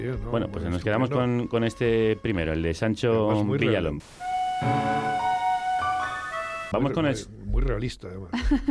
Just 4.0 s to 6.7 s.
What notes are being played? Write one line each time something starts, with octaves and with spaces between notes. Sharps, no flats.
F#5
D2 A2 C#3
A#5
D6 F#6
C#6 D#6 A6
E5